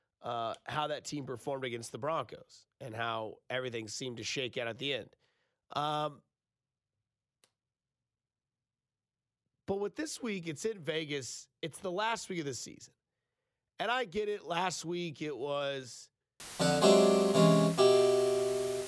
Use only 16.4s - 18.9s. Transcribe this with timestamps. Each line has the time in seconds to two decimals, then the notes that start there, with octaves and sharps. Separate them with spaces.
16.60 F2 D3 A4 F#5
16.81 F#3 G#3 C4 D4 G4 E5
17.34 C3 E3 G#3 C#4
17.78 B2 E4 G4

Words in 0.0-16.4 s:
uh, how that team performed against the Broncos and how everything seemed to shake out at the end. Um, but with this week, it's in Vegas. It's the last week of the season. And I get it. Last week, it was,